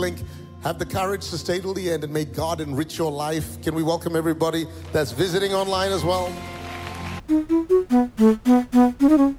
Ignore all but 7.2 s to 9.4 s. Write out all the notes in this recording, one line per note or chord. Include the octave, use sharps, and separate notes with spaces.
D#4
E4
F#4
B3
A3
B3
B3
C#4
D#4
C#4